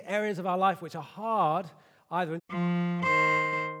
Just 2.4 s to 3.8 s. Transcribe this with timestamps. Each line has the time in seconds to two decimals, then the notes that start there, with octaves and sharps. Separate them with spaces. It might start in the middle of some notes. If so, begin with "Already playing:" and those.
2.50 F3
3.03 D#3 C5